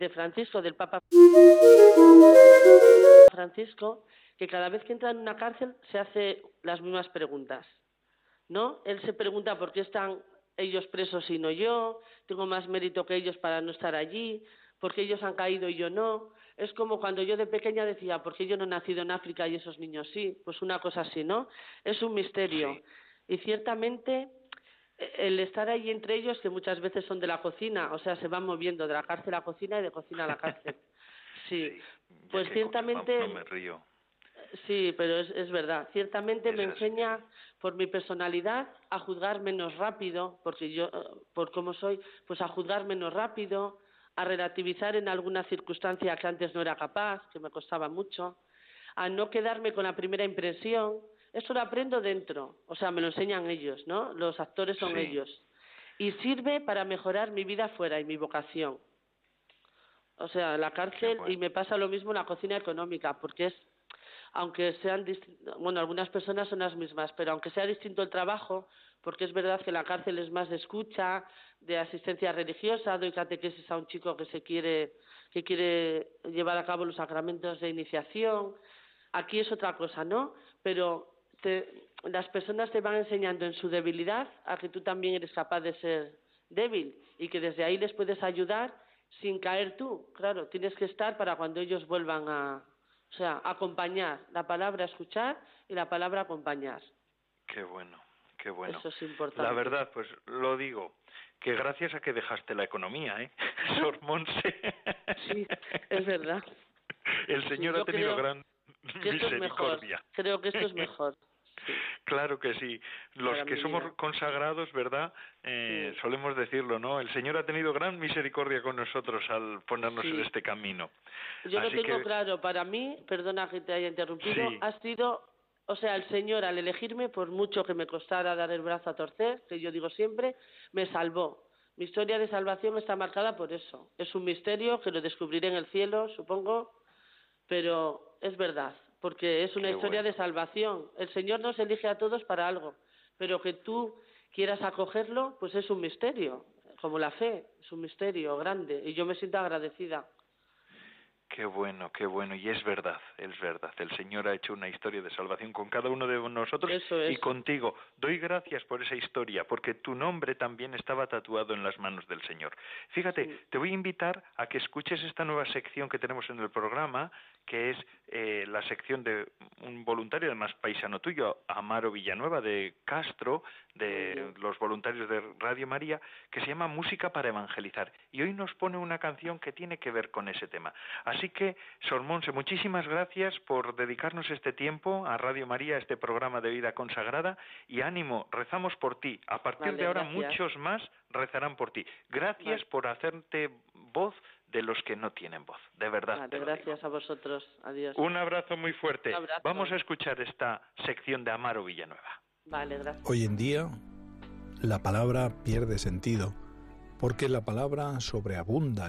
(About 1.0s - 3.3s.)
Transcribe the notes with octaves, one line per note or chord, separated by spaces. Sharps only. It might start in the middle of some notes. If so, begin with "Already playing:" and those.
F4
D#5
A#4
G#4
E4
D#5
C5
F#4
A#4
C#5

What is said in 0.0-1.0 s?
de Francisco, del Papa